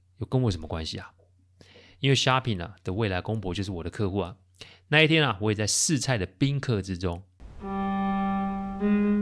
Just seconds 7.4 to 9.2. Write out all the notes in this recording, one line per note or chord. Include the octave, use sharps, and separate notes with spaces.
G3
G#3